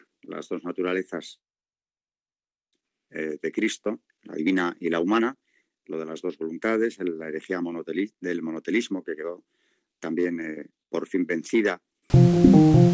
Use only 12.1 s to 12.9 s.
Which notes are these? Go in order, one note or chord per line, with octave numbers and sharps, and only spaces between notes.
C3 F3
F3
G3 C4
D#3
C3 F3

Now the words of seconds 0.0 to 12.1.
las dos naturalezas eh, de Cristo, la divina y la humana, lo de las dos voluntades, la herejía del monotelismo que quedó también eh, por fin vencida